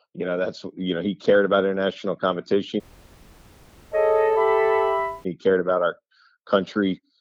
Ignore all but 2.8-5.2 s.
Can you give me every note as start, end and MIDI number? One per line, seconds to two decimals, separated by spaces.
3.94 4.31 68
3.94 4.93 69
3.94 4.31 73
3.94 4.31 75
4.37 5.16 67
4.37 5.16 76
4.37 5.16 83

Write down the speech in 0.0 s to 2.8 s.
You know, that's you know, he cared about international competition.